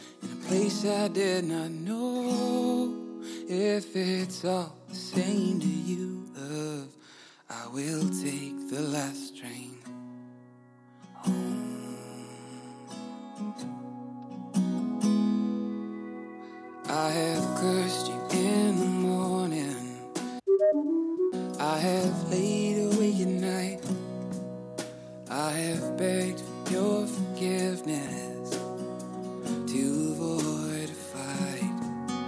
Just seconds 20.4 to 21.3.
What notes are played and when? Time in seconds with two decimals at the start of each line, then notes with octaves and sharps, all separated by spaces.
20.47 G4
20.60 D#5
20.73 D4
20.87 E4
21.18 F#4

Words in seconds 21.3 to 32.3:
I have laid awake at night I have begged your forgiveness to avoid a fight.